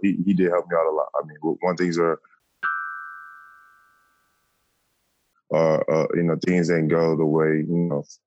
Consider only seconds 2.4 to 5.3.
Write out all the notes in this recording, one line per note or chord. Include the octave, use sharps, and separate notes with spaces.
D6 E6 F#6 G6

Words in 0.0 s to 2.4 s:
he he did help me out a lot. I mean, one things are